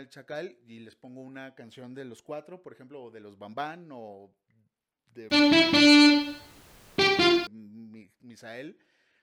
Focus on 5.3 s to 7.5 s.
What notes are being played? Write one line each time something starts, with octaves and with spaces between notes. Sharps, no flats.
D4
E4
D4
G4
F4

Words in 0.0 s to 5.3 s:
el Chacal y les pongo una canción de los cuatro, por ejemplo, o de los Bambán o de